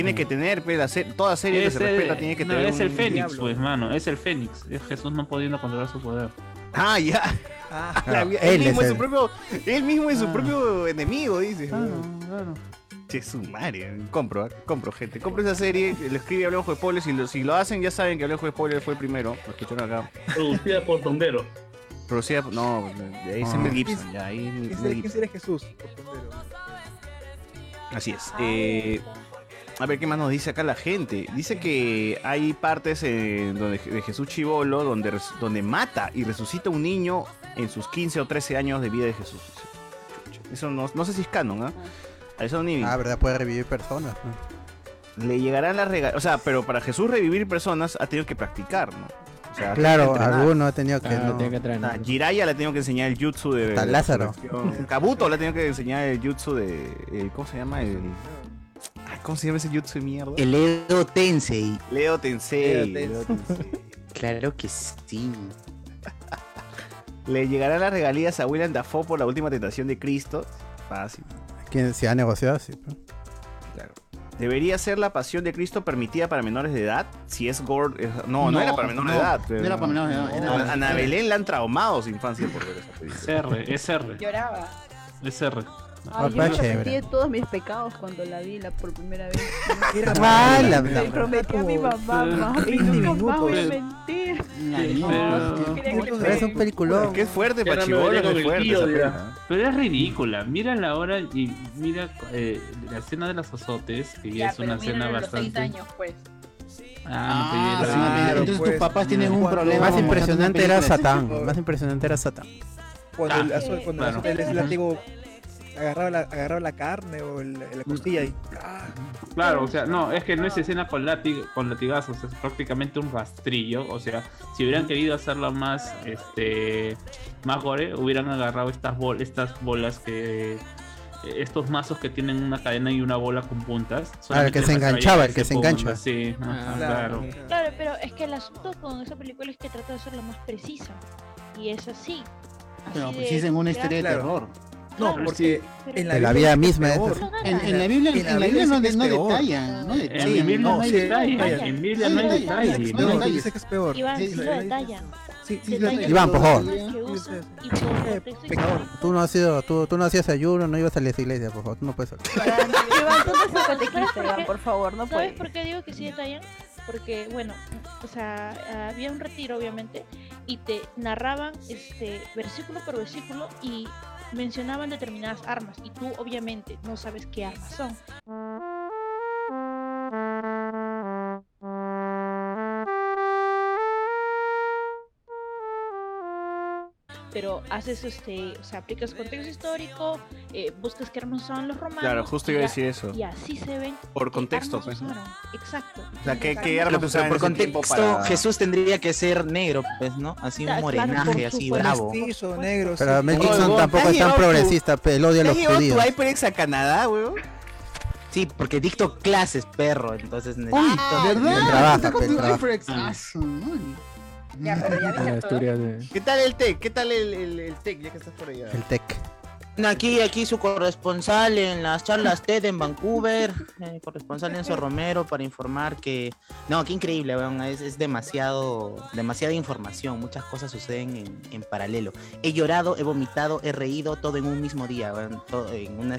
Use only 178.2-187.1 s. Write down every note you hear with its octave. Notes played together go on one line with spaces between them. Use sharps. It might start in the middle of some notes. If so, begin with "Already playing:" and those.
A3
F4
A4
A#4
C4
A3
A3
A3
G3
G3
A3
G4
G4
A4
A#4
A#4
A4
G4
F4